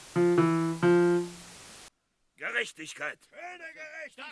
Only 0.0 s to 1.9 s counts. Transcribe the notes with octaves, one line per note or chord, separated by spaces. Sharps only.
F3
E3
F3